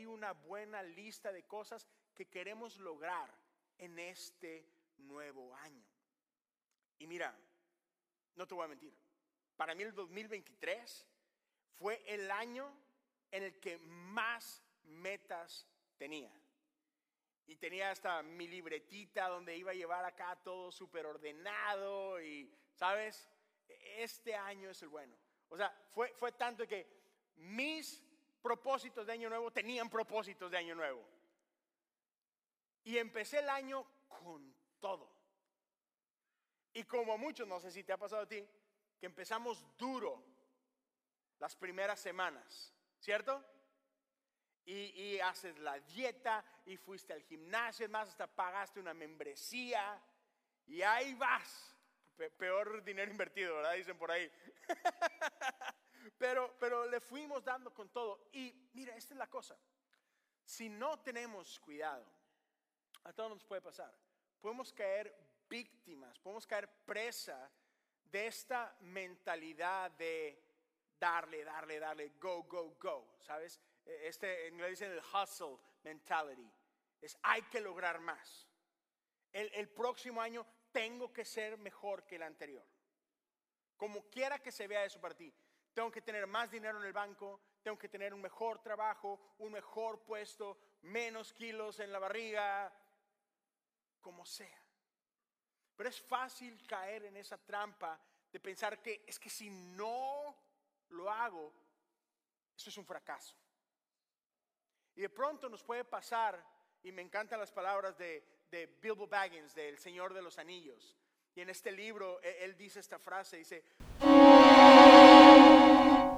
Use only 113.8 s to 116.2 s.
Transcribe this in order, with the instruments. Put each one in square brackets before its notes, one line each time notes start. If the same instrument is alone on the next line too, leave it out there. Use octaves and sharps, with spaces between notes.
[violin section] C4 C#4 D#4 F#5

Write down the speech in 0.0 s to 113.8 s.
una buena lista de cosas que queremos lograr en este nuevo año. Y mira, no te voy a mentir, para mí el 2023 fue el año en el que más metas tenía. Y tenía hasta mi libretita donde iba a llevar acá todo súper ordenado y, ¿sabes? Este año es el bueno. O sea, fue, fue tanto que mis propósitos de año nuevo tenían propósitos de año nuevo. Y empecé el año con todo. Y como muchos, no sé si te ha pasado a ti, que empezamos duro las primeras semanas, ¿cierto? Y, haces la dieta y fuiste al gimnasio, más hasta pagaste una membresía y ahí vas. Peor dinero invertido, ¿verdad? Dicen por ahí. pero, pero le fuimos dando con todo. Y mira, esta es la cosa. Si no tenemos cuidado, a todos nos puede pasar. Podemos caer víctimas, podemos caer presa de esta mentalidad de darle, darle, darle, go, go, go, ¿sabes? E, este en inglés dicen el hustle mentality. Es hay que lograr más. El, el próximo año tengo que ser mejor que el anterior. Como quiera que se vea eso para ti. Tengo que tener más dinero en el banco, tengo que tener un mejor trabajo, un mejor puesto, menos kilos en la barriga, como sea. Pero es fácil caer en esa trampa de pensar que es que si no lo hago, eso es un fracaso. Y de pronto nos puede pasar, y me encantan las palabras de, de Bilbo Baggins, del Señor de los Anillos. Y en este libro e, él dice esta frase, dice,